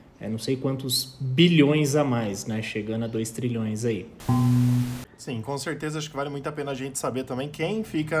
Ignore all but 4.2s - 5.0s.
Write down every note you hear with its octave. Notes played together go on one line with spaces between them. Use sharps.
B2